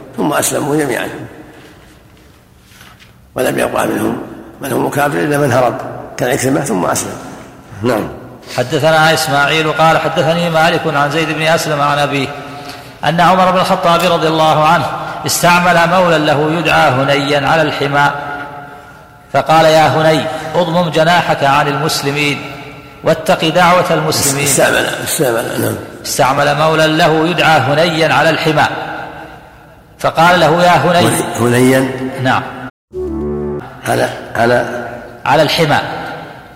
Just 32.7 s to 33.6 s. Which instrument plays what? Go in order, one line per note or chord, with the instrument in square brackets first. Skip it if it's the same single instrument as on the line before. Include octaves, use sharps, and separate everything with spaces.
[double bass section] D2 D3 A3 [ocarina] F#4
[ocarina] E4
F#4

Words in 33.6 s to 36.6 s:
على على على الحمى.